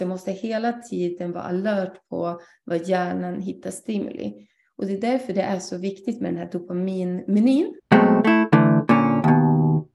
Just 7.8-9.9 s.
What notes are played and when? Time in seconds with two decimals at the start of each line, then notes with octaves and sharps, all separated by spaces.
7.92 B2 F#3 G#3 A3 C4
8.24 A3 E4
8.53 D3 E3 A3
8.89 A#2 D3 C#4
9.24 D#2 B2